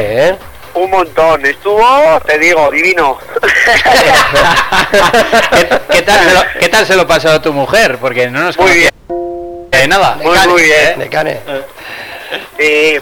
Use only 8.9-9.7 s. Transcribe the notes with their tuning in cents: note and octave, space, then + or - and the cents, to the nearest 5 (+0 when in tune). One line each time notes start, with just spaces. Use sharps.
F4 +0 C5 +0 F5 -25